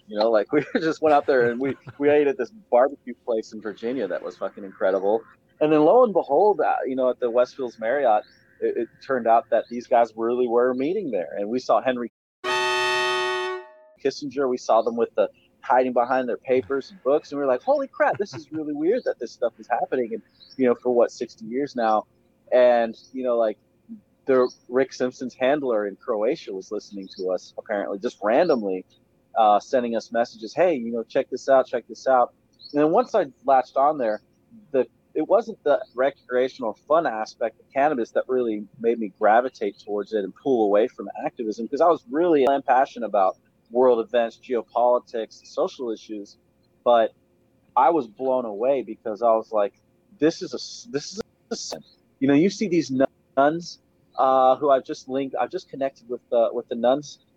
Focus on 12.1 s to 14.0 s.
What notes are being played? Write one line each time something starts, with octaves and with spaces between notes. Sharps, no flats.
F#4 D#5 A5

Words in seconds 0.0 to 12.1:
You know, like we just went out there and we we ate at this barbecue place in Virginia that was fucking incredible. And then lo and behold, uh, you know, at the Westfields Marriott, it, it turned out that these guys really were meeting there, and we saw Henry